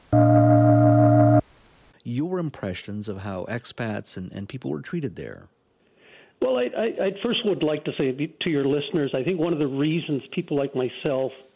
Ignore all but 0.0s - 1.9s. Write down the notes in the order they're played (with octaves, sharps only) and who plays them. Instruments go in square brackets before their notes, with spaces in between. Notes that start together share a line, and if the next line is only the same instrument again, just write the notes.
[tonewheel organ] A#2 D4 D#5 F5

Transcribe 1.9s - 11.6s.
Your impressions of how expats and, and people were treated there. Well, I, I, I first would like to say to your listeners, I think one of the reasons people like myself,